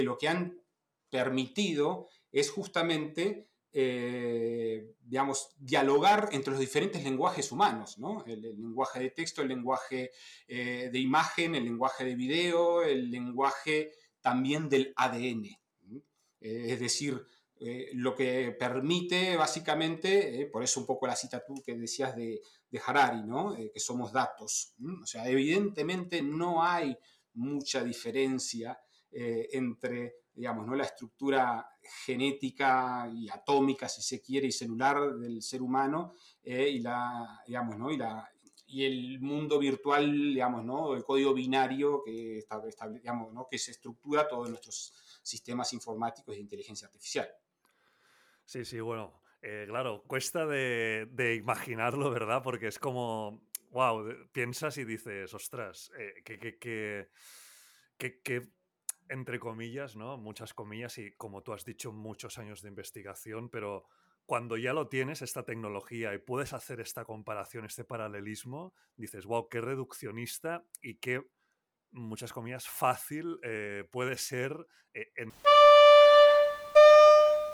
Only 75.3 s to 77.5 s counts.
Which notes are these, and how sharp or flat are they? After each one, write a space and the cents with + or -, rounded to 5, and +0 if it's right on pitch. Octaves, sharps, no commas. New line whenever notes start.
D5 +0
D5 +45